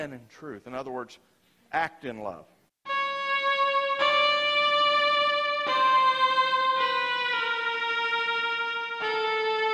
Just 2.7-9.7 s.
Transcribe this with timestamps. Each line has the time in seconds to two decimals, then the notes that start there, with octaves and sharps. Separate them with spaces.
2.87 C#5
3.99 D5
5.67 C5
6.78 B4
7.34 A#4
9.01 A4